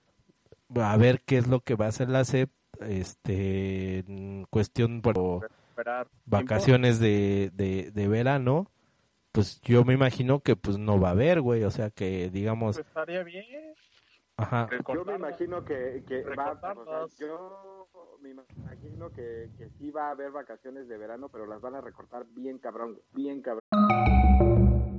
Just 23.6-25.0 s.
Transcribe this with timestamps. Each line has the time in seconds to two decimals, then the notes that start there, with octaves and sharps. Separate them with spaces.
23.72 G#3 D#6
23.89 A#2 F#5
24.06 C2 F#5
24.24 C2
24.40 A#2
24.57 C2